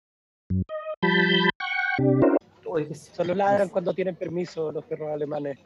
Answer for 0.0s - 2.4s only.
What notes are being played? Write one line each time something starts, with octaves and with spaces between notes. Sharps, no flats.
F#2
D#5
F3 G3 A5 B5 G6
F#5 G5 C#6
C3 D4 G4
C#4 D4 E4 F#4 A#4 C5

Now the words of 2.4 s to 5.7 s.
Solo ladran cuando tienen permiso los perros alemanes.